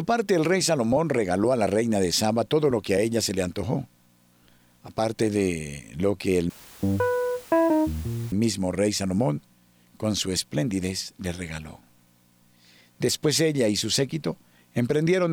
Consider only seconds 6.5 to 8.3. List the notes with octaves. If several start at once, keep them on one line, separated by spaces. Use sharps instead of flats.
G2
B4
E4
D#4
D#2
A#2